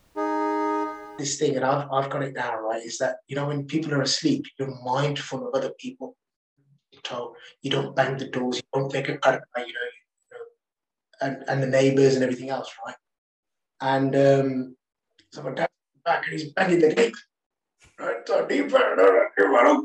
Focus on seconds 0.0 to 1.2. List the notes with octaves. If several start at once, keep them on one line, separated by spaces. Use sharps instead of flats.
D#4 G#4